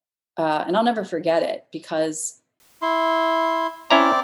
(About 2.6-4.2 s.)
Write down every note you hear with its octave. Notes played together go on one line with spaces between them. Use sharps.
E4 C6
C4 C#4 E4 D5 A#5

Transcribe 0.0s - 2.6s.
Uh, and i'll never forget it because